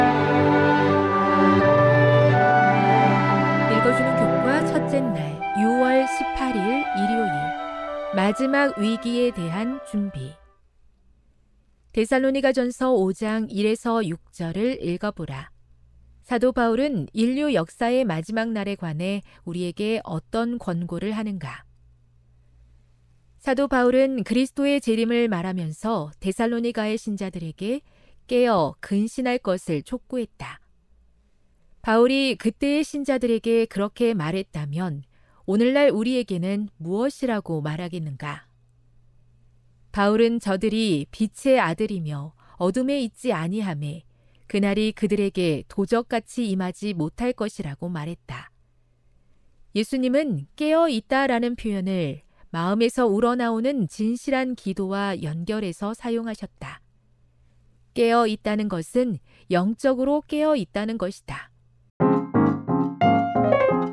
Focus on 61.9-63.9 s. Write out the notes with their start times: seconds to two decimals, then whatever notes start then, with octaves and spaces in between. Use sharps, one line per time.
62.00 C#3 F3 G#3 C4
62.34 G#2 D#3 A#3 C#4
62.68 C#3 F3 C4
63.01 G#2 F3 A#3 C#4 F5
63.35 A#2 G#3 C4 F5
63.44 D#5
63.52 C#5
63.60 C5
63.68 F3 C4 G#4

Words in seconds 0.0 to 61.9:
마지막 위기에 대한 준비 데살로니가 전서 5장 1에서 6절을 읽어보라. 사도 바울은 인류 역사의 마지막 날에 관해 우리에게 어떤 권고를 하는가? 사도 바울은 그리스도의 재림을 말하면서 데살로니가의 신자들에게 깨어 근신할 것을 촉구했다. 바울이 그때의 신자들에게 그렇게 말했다면 오늘날 우리에게는 무엇이라고 말하겠는가? 바울은 저들이 빛의 아들이며 어둠에 있지 아니함에 그날이 그들에게 도적같이 임하지 못할 것이라고 말했다. 예수님은 깨어 있다라는 표현을 마음에서 우러나오는 진실한 기도와 연결해서 사용하셨다. 깨어 있다는 것은 영적으로 깨어 있다는 것이다.